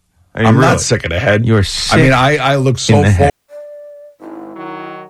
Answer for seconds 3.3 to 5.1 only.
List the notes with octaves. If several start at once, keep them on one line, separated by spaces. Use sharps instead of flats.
D5
G#1 G#2 E4
D#3 F#3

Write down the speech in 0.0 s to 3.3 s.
I'm really. not sick in the head. You're sick. I mean, I, I look so the head.